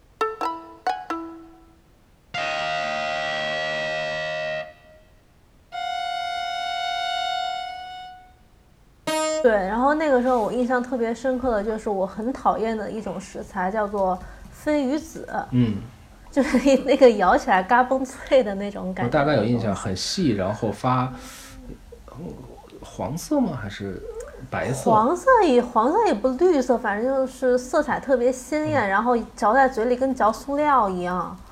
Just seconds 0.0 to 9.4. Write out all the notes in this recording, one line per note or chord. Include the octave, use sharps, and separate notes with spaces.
A4
E4 A5 B5
F#5 G#5
E4
D#5 F5
F5 F#5
D#4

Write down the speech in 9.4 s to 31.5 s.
对，然后那个时候我印象特别深刻的就是我很讨厌的一种食材，叫做飞鱼子。嗯，就是那个咬起来嘎嘣脆的那种感觉。我大概有印象，很细，然后发黄色吗？还是白色？黄色也黄色也不绿色，反正就是色彩特别鲜艳，然后嚼在嘴里跟嚼塑料一样。